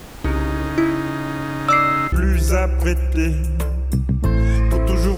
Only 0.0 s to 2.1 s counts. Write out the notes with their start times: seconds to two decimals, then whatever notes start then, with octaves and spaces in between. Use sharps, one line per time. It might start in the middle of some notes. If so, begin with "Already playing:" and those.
0.24 C2 C#3 D#4
0.78 E4
1.69 D5 D6 E6 C7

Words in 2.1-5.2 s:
plus apprêtée, pour toujours